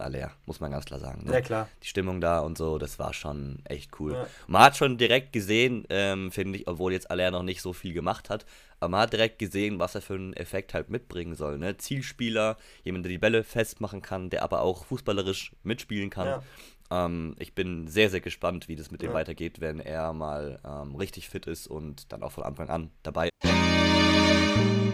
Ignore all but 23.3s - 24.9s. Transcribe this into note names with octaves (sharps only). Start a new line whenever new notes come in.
F2 G#3 D#4 D5
A2 G3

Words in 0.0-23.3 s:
Aller, muss man ganz klar sagen. Ne? Ja, klar. Die Stimmung da und so, das war schon echt cool. Ja. Man hat schon direkt gesehen, ähm, finde ich, obwohl jetzt Aller noch nicht so viel gemacht hat, aber man hat direkt gesehen, was er für einen Effekt halt mitbringen soll. Ne? Zielspieler, jemand, der die Bälle festmachen kann, der aber auch fußballerisch mitspielen kann. Ja. Ähm, ich bin sehr, sehr gespannt, wie das mit dem ja. weitergeht, wenn er mal ähm, richtig fit ist und dann auch von Anfang an dabei